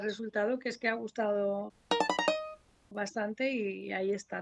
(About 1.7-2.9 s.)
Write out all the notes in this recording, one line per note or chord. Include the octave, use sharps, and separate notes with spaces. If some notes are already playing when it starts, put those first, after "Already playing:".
A#4
A5
B5
A#5
D#5